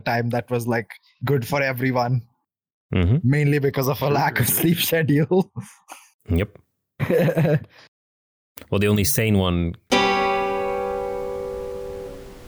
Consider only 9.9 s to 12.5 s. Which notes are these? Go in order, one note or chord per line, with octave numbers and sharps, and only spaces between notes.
G3 C#4 G4 B4 C#5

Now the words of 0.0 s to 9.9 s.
time that was like good for everyone hmm mainly because of a lack of sleep schedule Yep. Well, the only sane one